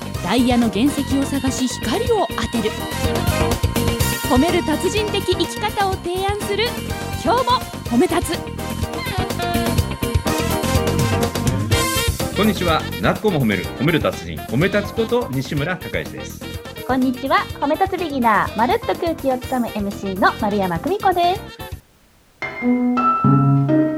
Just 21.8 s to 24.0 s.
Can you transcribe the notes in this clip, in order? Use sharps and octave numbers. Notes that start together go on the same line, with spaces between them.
C7
B3
E6
C#3
D#4